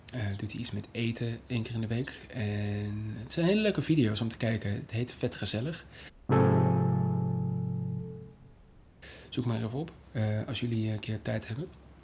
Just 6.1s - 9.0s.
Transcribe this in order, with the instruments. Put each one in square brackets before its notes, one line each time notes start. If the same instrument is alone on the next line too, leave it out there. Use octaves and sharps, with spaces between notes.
[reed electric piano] G#2 C3 F3 A4 G#5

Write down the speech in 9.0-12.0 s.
Zoek maar even op als jullie een keer tijd hebben.